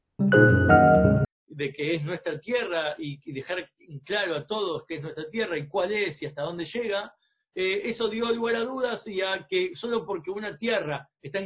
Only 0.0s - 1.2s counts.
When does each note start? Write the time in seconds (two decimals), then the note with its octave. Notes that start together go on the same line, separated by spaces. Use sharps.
0.19 C#3 G3
0.32 A#2 D#4 G#4 C5 F#6
0.49 F#2
0.68 D#2 D#3 F#3 D#5 F#5 F6
1.03 A2 C#3 G#3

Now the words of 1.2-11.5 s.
de que es nuestra tierra y, dejar claro a todos que es nuestra tierra y cuál es y hasta dónde llega, eh, eso dio lugar a dudas y a que solo porque una tierra está en